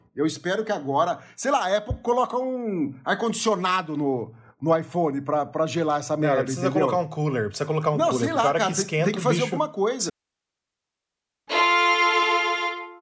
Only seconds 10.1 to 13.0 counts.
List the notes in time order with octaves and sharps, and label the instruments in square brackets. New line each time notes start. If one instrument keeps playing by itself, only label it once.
[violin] F4 F5 [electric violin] A4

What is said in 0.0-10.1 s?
Eu espero que agora, sei lá, a Apple coloca um ar-condicionado no, no iPhone pra, pra gelar essa Não, merda. precisa entendeu? colocar um cooler, precisa colocar um Não, cooler. sei lá, a hora cara, que tem- esquenta, tem que o fazer bicho- alguma coisa.